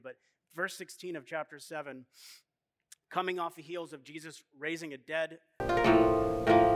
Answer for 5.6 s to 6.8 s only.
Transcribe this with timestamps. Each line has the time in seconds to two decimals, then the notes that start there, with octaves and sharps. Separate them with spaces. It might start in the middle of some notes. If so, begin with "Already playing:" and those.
Already playing: A#2 F3 D4 G4
5.69 F4
5.77 A#4
5.84 A2 F3 A#3 A4
6.47 A2 F3 A#3 A#4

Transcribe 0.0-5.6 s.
But verse 16 of chapter 7, coming off the heels of Jesus raising a dead